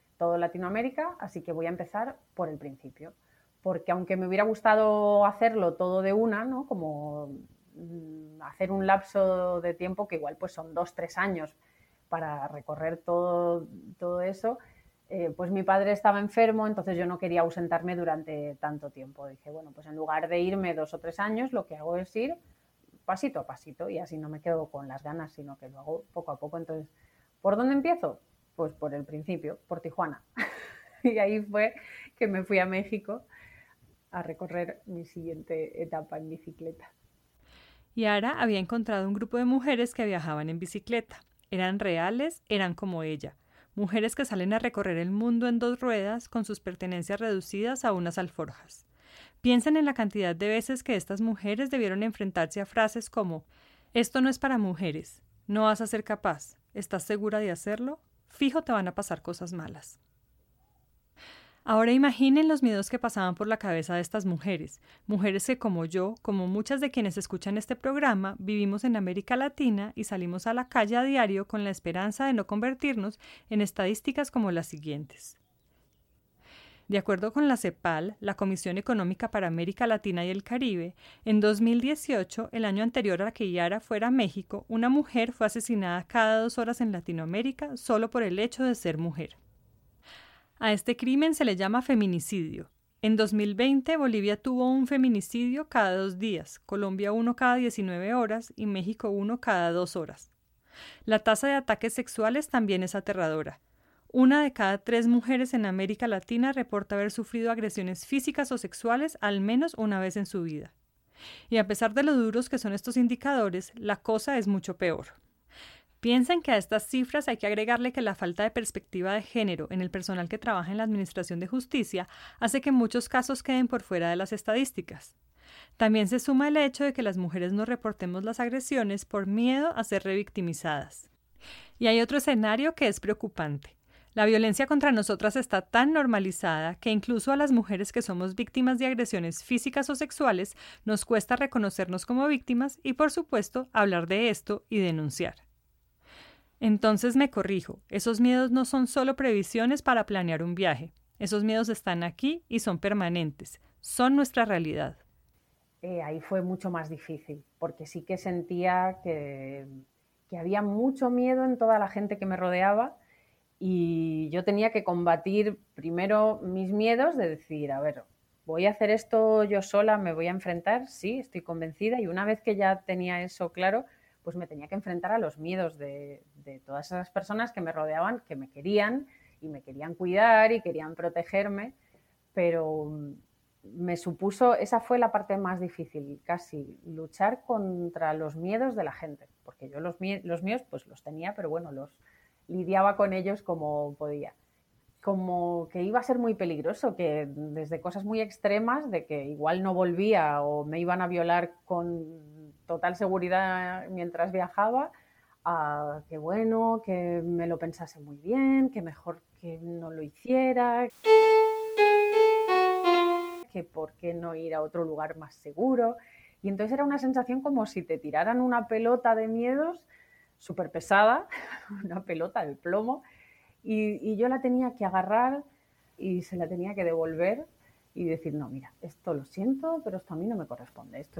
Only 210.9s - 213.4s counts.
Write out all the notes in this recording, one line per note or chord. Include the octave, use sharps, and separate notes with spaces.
A4
G#4
A4
F#4
F4